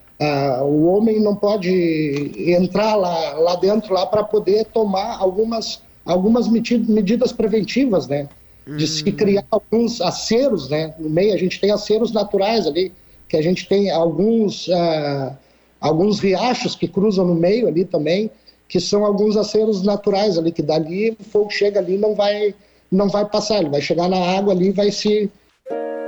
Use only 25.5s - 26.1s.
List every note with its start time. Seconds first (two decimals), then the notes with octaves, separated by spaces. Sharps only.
25.66 C5
25.70 A#3 D#4 A#4 C#5 D#5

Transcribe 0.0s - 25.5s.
a, o homem não pode entrar lá, lá dentro lá para poder tomar algumas, algumas medidas preventivas, né? De se hum. criar alguns aceros, né? No meio, a gente tem aceros naturais ali, que a gente tem alguns, uh, alguns riachos que cruzam no meio ali também, que são alguns aceros naturais ali, que dali o fogo chega ali e não vai não vai passar, ele vai chegar na água ali e vai se,